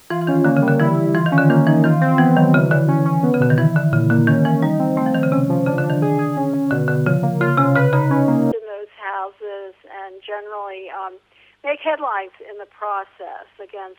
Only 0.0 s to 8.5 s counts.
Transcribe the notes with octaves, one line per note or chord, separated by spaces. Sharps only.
E3 F4
E3
D#3 C#4
D3 A#3
C#3
G3
D3
E3 E4
E4
E3 F4
D#3
C#4
D3
D#3 A#3
E3 D#4
D#3 F4
C4
E3 B3
D#3 F#3
C#3 E3
D3 E3
C#4
C#4
B3
C#3
B2 D3
D#3
E3 E4
D3 E4
A#2 C#3
D3 A#3
D#3 C#4
E3 C#4
G3 D#4
C4
A3 C4
F3
D#3 C4
C#3
C3 C#4
F3
C#3 D4
D3
D4
D#3
G#4
G#4
C#4
C#4
B2 D3
B2 D3
C#3 F3
A#3
C#3 F4
C3 C#4
C#3 B4
C#3 D#4
C#4
A#3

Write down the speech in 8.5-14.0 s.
in those houses, and generally um, make headlines in the process. Again,